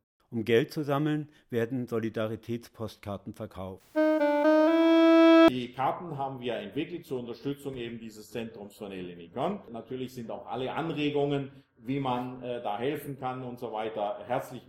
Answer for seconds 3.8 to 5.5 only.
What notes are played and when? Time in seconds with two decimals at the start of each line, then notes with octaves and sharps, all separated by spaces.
3.96 D#4
4.20 D4
4.44 D#4
4.68 E4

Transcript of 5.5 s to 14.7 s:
Die Karten haben wir entwickelt zur Unterstützung eben dieses Zentrums von Elenigon. Natürlich sind auch alle Anregungen, wie man äh, da helfen kann und so weiter, herzlich